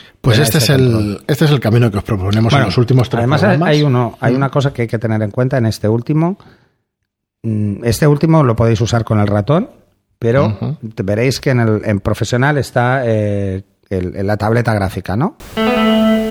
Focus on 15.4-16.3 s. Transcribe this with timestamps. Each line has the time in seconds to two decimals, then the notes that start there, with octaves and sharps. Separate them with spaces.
15.57 A3
15.67 B3
15.77 A3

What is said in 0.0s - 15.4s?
Pues este es, el, este es el camino que os proponemos en los últimos tres Además, hay, uno, hay una cosa que hay que tener en cuenta en este último, Mm, este último lo podéis usar con el ratón, pero veréis que en, el, en profesional está eh, la tableta gráfica, ¿no?